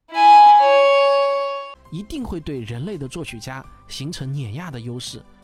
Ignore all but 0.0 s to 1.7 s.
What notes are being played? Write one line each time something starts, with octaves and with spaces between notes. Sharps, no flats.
E4 G#5
C#5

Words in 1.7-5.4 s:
一定会对人类的作曲家形成碾压的优势，